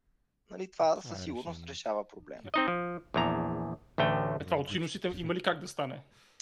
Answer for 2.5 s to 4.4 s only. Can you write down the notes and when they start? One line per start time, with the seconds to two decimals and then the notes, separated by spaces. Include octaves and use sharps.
2.54 C4 D#4 D#5
2.68 F3
3.14 A#1 E2 A#5
3.98 A1 D2 A3 G5